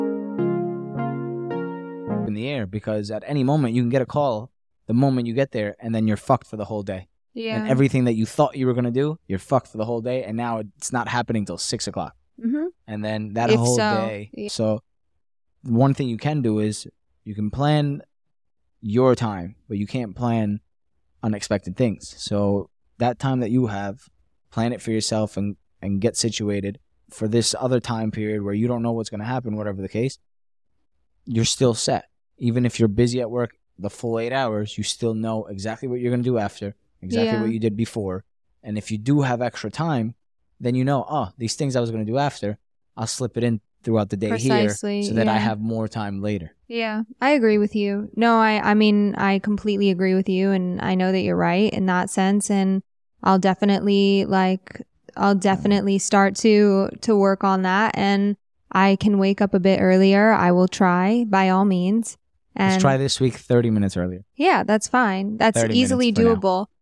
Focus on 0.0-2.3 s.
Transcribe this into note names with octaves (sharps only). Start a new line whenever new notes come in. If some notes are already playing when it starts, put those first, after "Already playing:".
Already playing: G#3 C#4 A#4
C#3 F3 G#3 F4
C#3 A#3 F4
F3 C#4 A#4
A#2 F3 G#3 F4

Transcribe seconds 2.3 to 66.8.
in the air because at any moment you can get a call the moment you get there and then you're fucked for the whole day. Yeah. And everything that you thought you were going to do, you're fucked for the whole day. And now it's not happening till six o'clock. Mm-hmm. And then that If whole so, day. yeah. So one thing you can do is you can plan your time, but you can't plan unexpected things. So that time that you have, plan it for yourself and, and get situated for this other time period where you don't know what's going to happen, whatever the case. You're still set. Even if you're busy at work the full eight hours, you still know exactly what you're going to do after, exactly Yeah. what you did before. And if you do have extra time, then you know, oh, these things I was going to do after, I'll slip it in throughout the day Precisely, here so that I have more time later. Yeah, I agree with you. No, I, I mean, I completely agree with you. And I know that you're right in that sense. And I'll definitely like, I'll mm-hmm. definitely start to, to work on that. And I can wake up a bit earlier. I will try by all means. And Let's try this week 30 minutes earlier. Yeah, that's fine. That's easily for now. doable.